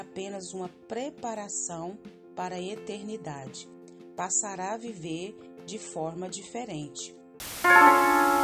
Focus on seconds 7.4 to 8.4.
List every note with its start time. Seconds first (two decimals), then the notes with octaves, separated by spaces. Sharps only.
7.64 F4
7.70 C#5
7.75 A4
7.81 D4
7.86 C#4